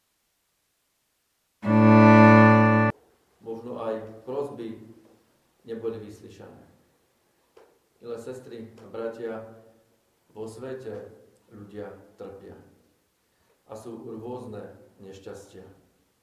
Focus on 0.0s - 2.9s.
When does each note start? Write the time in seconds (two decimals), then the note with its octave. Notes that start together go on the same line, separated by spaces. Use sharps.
1.67 A2 D4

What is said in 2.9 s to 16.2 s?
možno aj prozby neboli vyslyšané. Milé sestry a bratia, vo svete ľudia trpia a sú rôzne nešťastia.